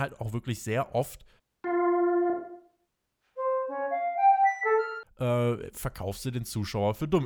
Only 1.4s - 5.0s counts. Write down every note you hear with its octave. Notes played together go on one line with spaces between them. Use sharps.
F4
C5
C#4
F5
G5
G5
B6
A4
F6